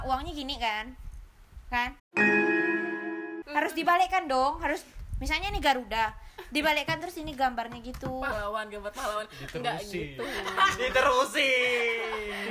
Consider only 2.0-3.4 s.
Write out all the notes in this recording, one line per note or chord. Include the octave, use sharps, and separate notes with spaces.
G#3 E4 F4 G#6 A#6 D#7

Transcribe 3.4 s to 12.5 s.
Harus dibalikkan dong, harus misalnya nih Garuda, dibalikkan terus ini gambarnya gitu. pahlawan gambar pahlawan enggak Diterusin. gitu Diterusin.